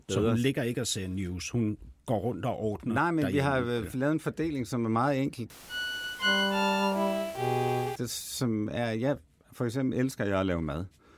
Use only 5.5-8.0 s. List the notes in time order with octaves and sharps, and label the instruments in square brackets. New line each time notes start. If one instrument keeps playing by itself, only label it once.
[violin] F#6
[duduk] G3 [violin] C6 F#6
[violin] A5 F6
E4
[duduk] B2 [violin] G4 G#4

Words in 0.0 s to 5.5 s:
Så hun ligger ikke og ser news. Hun går rundt og ordner Nej, men vi har derhjemme. øh, lavet en fordeling, som er meget enkel.